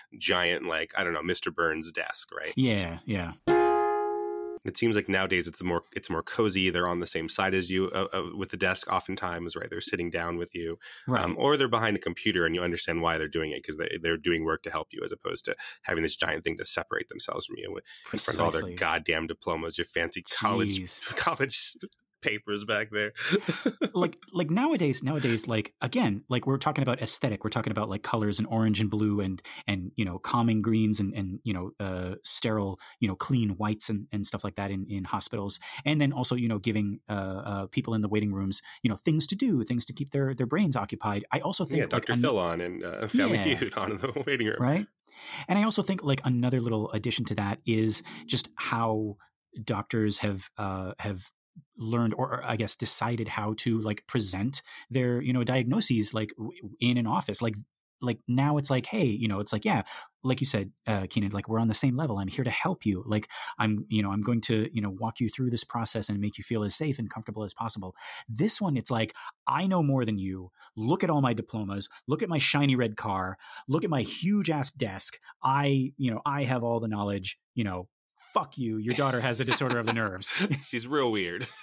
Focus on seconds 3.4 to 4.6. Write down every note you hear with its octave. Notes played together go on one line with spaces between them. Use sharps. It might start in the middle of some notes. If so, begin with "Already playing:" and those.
F4 G#4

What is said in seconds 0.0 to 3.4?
giant, like I don't know, Mr. Burns desk, right? Yeah, yeah.